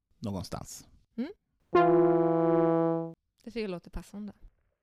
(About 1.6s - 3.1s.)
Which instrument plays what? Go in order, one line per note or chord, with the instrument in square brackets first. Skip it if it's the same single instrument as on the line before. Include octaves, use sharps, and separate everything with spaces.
[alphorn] E3 [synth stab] F4